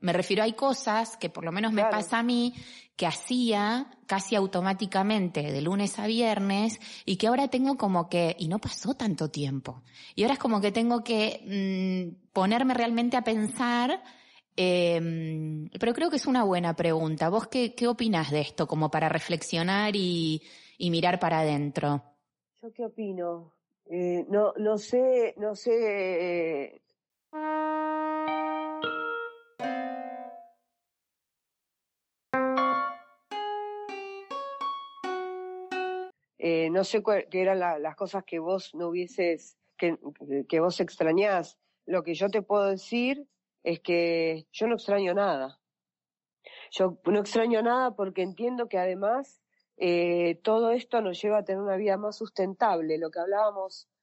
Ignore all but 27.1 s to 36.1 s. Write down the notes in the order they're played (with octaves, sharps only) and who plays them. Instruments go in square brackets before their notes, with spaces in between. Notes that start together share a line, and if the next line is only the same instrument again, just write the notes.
[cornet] D#4
[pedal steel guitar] G5
A#4 E6
[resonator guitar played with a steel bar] B3 C4 [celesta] D5 F5
[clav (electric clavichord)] C4
[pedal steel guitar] D5 F5 C#6
[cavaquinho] G#4
G4
C#5
C#6
F#4
F#4